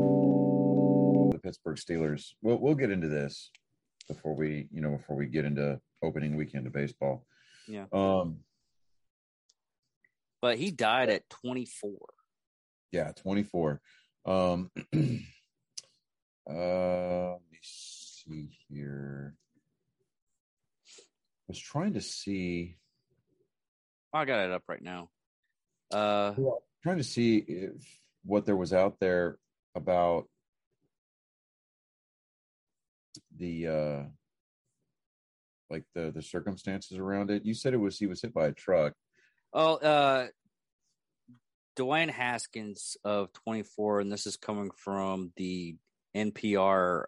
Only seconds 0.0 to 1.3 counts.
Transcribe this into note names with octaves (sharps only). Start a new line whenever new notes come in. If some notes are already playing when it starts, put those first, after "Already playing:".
Already playing: C#3 G3 B3 D4
C#4
D4
D4
D4